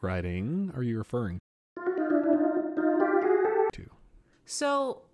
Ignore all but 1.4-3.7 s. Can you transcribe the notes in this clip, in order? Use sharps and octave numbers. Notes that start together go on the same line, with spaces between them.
F4
F#4
D#4 F4
D4 E4
E4
D#4 F4
D#4 F4
F4 G4
F#4 G#4
G4 A4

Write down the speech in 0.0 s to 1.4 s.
writing are you referring